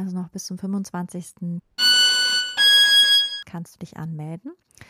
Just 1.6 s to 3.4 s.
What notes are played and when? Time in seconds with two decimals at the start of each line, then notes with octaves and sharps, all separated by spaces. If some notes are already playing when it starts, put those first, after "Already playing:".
1.80 F#6
2.58 G#6